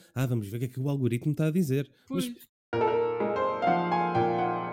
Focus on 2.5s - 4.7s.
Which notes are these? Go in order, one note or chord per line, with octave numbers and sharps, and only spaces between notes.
A#2 A#4
A4
A#4
G#3
C5
F5
F3 F#5
G#5
A#2 G5
F#5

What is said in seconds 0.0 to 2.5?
Ah, vamos ver o que é que o algoritmo está a dizer. Mas Pois.